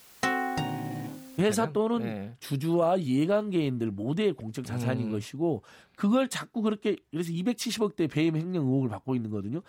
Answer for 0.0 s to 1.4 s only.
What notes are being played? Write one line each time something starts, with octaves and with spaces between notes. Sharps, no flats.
C4 F#4
A#2 D3 D#3 A#5